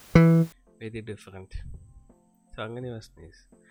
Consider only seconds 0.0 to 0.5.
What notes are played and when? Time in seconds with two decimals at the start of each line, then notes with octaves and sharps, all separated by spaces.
0.15 E3